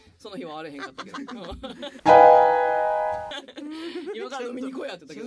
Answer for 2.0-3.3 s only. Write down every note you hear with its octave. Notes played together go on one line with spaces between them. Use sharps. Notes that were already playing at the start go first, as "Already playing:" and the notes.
B4 D#5 F5 G5 G#5 A#5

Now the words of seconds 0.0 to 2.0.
その日は会われへんかったけど。